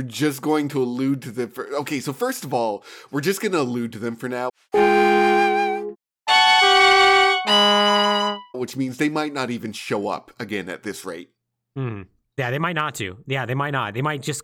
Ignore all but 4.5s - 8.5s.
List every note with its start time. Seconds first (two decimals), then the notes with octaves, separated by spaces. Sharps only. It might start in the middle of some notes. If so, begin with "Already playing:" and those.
4.74 G#3 F4 G#4 G5
6.28 F#5 A5 C#6
6.62 G4
7.47 G#3 B5